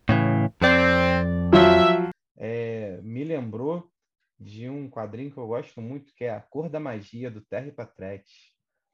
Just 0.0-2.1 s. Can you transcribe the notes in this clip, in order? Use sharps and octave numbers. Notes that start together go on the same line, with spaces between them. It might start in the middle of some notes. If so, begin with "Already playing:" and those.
A2 C#3 E3
F2 C4 D5
F3 F#3 E5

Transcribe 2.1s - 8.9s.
é, me lembrou de um quadrinho que eu gosto muito, que é A Cor da Magia do Terry Patrete,